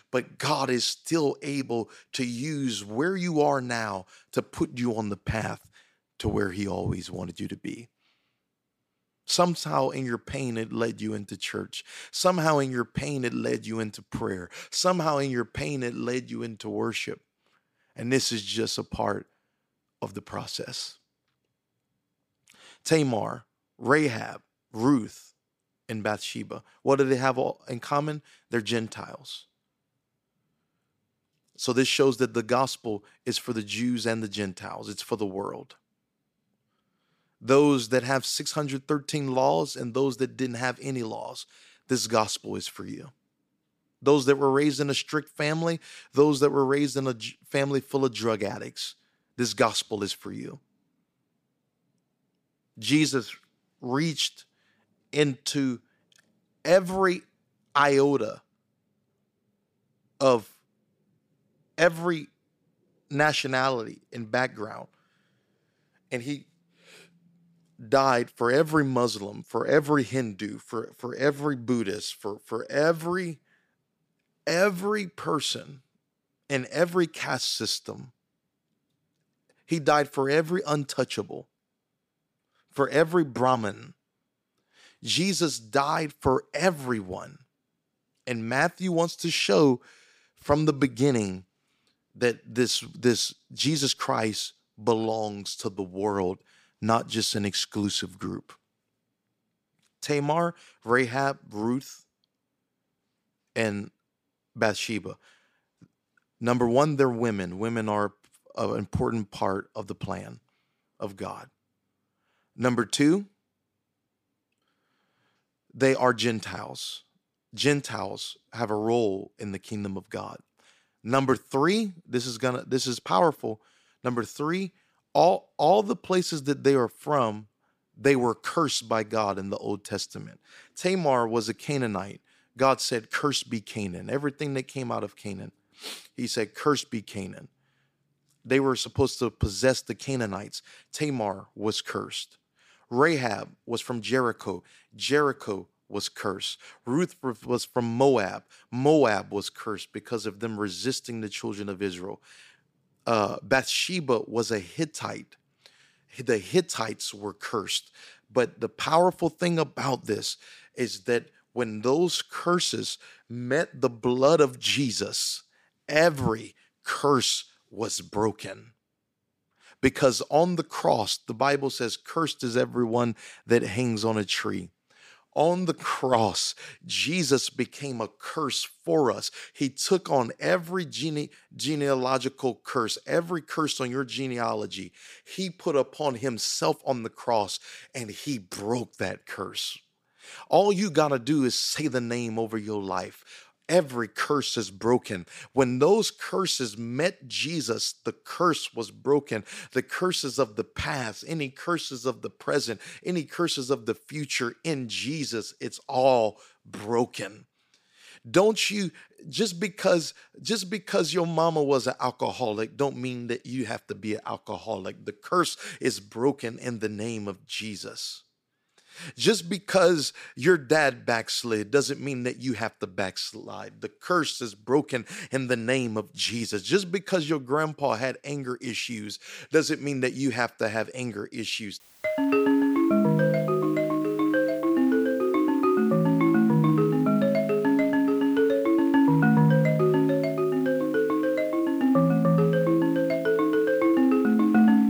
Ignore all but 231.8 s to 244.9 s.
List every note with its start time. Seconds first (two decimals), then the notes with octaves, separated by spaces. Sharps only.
232.04 D#5
232.18 C#4
232.32 G#4
232.46 C#4
232.62 C#4
232.76 E4
232.91 G#3
233.05 D#3
233.19 C5
233.34 E5
233.48 F#4
233.62 D#4
233.77 D#5
233.90 D#4
234.05 G#4
234.19 D#4
234.34 C5
234.48 E5
234.63 E4
234.77 C4
234.92 A4
235.06 C5
235.20 F#4
235.34 D#4
235.48 C#4
235.63 F#4
235.77 A3
235.91 E3
236.06 C#4
236.21 E4
236.34 A3
236.50 D#3
236.64 D#4
236.78 G#4
236.92 C4
237.06 G#3
237.22 C#5
237.35 E5
237.49 G#4
237.65 C#4
237.79 D#5
237.93 C#4
238.08 G#4
238.21 C#4
238.37 A4
238.50 C#5
238.65 E4
238.79 C#4
238.94 C#4
239.08 D#3
239.23 A3
239.37 D#3
239.50 C5
239.65 D#5
239.80 F#4
239.94 C#4
240.09 C#5
240.23 E5
240.38 F#4
240.52 C4
240.66 C5
240.81 D#4
240.94 A4
241.10 D#4
241.23 C5
241.38 D#5
241.53 E4
241.67 C#4
241.81 C4
241.95 E3
242.10 A3
242.25 E3
242.38 G#4
242.53 C5
242.67 E4
242.82 C#4
242.96 C5
243.10 E5
243.25 A4
243.39 D#4
243.53 A4
243.67 C5
243.82 E4
243.97 C4
244.11 G#4
244.25 A3
244.39 D#4
244.55 A3
244.68 C#4